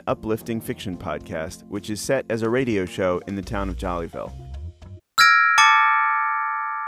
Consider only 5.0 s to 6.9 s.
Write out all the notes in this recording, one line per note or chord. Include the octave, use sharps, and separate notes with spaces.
E6 F6 G#6 A#6 D7
A5 D6 A6 C#7